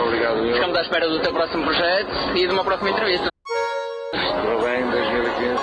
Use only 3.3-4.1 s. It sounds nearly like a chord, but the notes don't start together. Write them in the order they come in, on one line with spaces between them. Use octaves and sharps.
C#6 A#4 C#5